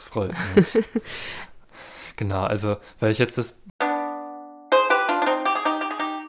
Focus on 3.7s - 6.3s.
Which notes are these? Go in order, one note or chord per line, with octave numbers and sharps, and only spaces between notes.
B3 D4
G#4 C5
G4 B4
D4 F4
D4
C4 D#4
G4
G#4
D#4 G4
G4
G#4
D#4 G4